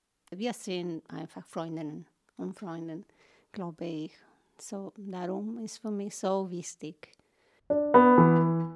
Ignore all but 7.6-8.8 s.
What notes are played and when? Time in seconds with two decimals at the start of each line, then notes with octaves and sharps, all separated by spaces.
7.70 D4
7.94 B3
8.18 E3